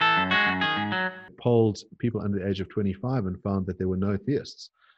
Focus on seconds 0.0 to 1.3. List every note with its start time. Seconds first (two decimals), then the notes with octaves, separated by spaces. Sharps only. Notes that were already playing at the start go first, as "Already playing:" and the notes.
0.01 E3 A4
0.17 F#2
0.31 G#3 F#4
0.46 F#2
0.61 D#3 G#4
0.76 G#2
0.92 F#3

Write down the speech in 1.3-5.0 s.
polled people under the age of 25 and found that there were no theists.